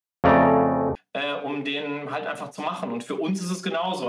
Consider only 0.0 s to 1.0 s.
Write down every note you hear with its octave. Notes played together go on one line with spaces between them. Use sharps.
F2 C#3 A3 D5 A#5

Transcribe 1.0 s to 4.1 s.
äh, um den halt einfach zu machen. Und für uns ist es genauso.